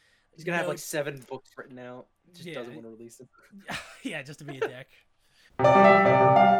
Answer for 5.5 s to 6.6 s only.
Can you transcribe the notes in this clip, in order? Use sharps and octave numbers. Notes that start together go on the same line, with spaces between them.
C3
D5
G3
E5
G3
C3 D5
C3
G3 F5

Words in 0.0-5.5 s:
He's gonna have like seven books written out. Just Yeah. doesn't want to release them. yeah, just to be a dick.